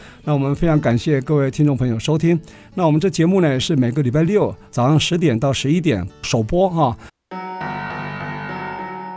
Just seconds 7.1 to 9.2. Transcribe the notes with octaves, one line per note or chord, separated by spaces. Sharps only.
F#3
G1
G1
G1
F#3
F#3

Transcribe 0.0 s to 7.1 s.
那我们非常感谢各位听众朋友收听。那我们这节目呢是每个礼拜六早上十点到十一点首播哈。